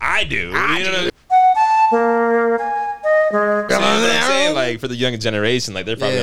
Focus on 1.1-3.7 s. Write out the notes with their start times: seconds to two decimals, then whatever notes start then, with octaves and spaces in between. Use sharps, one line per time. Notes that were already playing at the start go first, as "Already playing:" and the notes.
1.31 F#5
1.55 A5
1.91 A#3
2.59 G#5
3.04 D#5
3.32 G#3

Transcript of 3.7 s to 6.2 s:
saying? What I'm saying? Like for the younger generation, like they're probably Yeah.